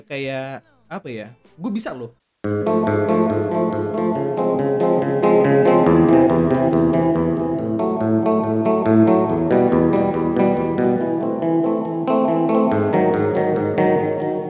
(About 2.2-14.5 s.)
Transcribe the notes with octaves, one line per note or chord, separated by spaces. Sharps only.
G#2
F3 A3
G#2
F3 A3
G#2
F3 A3
G#2
F3 A3
C#3
F3 G#3 C4
C#3
F3 G#3 C4
C#3
F3 G#3 C4
C#3
F3 G#3 C4
E2
C3 E3
E2
C3 E3
E2
C3 E3
E2
C3 E3
A2
F#3 A3
A2
F#3 A3
A2
F#3 A3
A2
F#3 A3
E2
B2 G3
E2
B2 G3
E2
B2 G3
E2
B2
G3
E3
A3 C4
E3
A3 C4
E3
A3 C4
E3
A3
C4
G#2
D#3 F#3
G#2
D#3 F#3
G#2
D#3 F#3
G#2
D#3 F#3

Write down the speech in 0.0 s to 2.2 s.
kayak apa ya gue bisa loh.